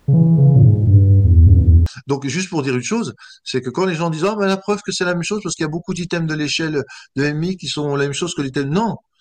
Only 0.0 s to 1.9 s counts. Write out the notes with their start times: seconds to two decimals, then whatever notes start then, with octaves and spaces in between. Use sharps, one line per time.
0.08 C#3
0.13 E3
0.38 C#3
0.56 A#2
0.62 G#2
0.87 G2
1.24 E2
1.47 G2
1.54 F2
1.61 E2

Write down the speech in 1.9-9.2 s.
Donc, juste pour dire une chose, c'est que quand les gens disent, ah, ben, la preuve que c'est la même chose, parce qu'il y a beaucoup d'items de l'échelle de MI qui sont la même chose que l'items, non.